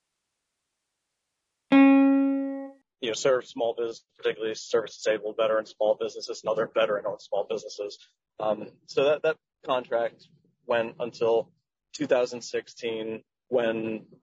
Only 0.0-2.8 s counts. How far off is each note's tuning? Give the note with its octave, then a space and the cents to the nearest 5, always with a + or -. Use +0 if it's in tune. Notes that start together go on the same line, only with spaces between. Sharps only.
C#4 -25